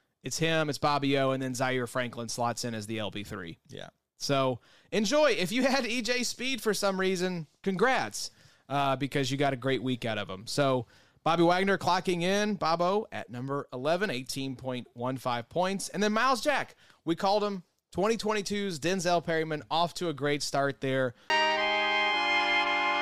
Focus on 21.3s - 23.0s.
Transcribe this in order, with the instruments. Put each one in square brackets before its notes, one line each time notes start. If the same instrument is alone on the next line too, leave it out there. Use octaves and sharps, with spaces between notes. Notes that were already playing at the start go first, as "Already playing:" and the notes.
Already playing: [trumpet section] G#3 D#4 G4 G5 A#5
G#5 C6
G3 D4 F4
G#5 C6